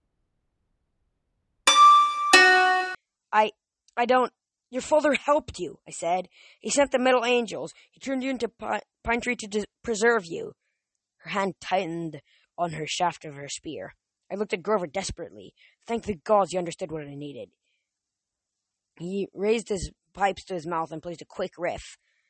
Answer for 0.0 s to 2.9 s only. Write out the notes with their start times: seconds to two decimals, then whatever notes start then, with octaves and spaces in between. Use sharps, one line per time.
1.67 D6
2.33 F#4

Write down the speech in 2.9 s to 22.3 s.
I, I don't. Your father helped you, I said. He sent the Metal Angels. He turned you into Pine, pine Tree to preserve you. Her hand tightened on her shaft of her spear. I looked at Grover desperately. Thank the gods he understood what I needed. He raised his pipes to his mouth and placed a quick riff.